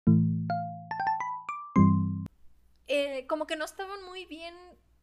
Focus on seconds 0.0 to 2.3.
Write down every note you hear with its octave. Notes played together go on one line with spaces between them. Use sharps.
A2 E3 A3
F5
A5
G5
A5
B5
D6
G2 E3 G3 C4 C6